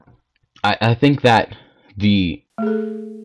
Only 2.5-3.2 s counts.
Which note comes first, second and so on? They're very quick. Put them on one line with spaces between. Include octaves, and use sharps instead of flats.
A3 G#4 A4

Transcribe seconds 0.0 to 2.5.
I, I think that the